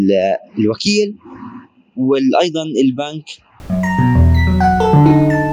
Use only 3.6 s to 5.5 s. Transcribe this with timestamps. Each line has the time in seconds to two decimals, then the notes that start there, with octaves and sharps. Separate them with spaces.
3.70 F#2
3.83 A#5
3.99 B2
4.15 E2
4.34 B6
4.47 F#3
4.60 F#5
4.80 A4
4.93 D3
5.06 D#4
5.30 A5